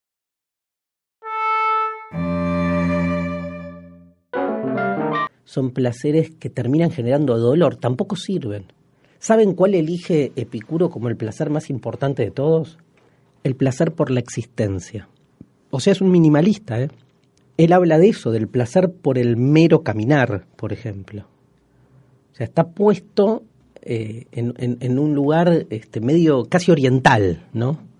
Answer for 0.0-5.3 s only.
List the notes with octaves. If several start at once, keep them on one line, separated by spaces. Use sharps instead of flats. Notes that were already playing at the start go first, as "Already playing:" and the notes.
A4
F2 D5
B3 C#4 F#4 B4
A3
C3 A3
G3 F5
D#3 A3 D4 D#4
C6 D6 A#6